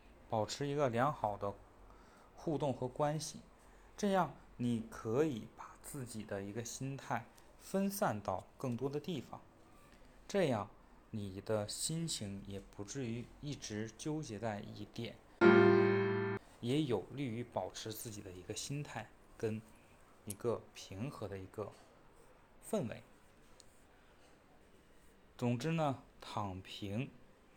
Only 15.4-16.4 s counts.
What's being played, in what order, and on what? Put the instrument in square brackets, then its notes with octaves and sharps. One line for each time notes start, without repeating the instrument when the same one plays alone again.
[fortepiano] A2 G3 F4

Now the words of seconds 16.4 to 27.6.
也有利于保持自己的一个心态跟一个平和的一个氛围。总之呢，躺平